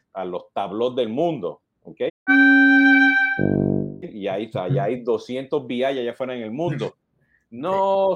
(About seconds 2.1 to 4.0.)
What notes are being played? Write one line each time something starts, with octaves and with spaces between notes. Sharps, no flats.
C#4 G5
G1